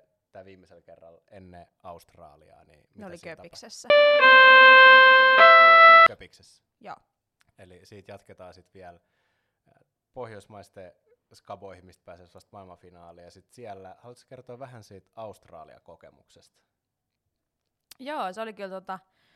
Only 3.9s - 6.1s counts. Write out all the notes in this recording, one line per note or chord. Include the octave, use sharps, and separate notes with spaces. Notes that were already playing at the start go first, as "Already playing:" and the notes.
Already playing: D5
C5
E5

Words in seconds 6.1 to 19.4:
Köpiksessä. Joo. Eli siitä jatketaan sitten vielä pohjoismaisten skaboihin, mistä pääsee vasta maailmanfinaaliin. Ja sitten siellä, haluatko kertoa vähän siitä Australia-kokemuksesta? Joo, se oli kyllä tota,